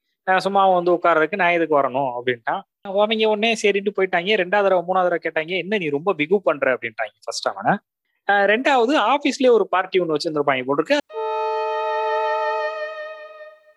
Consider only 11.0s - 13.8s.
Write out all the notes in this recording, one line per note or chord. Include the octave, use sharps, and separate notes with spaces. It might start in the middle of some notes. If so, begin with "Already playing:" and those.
A4 D#5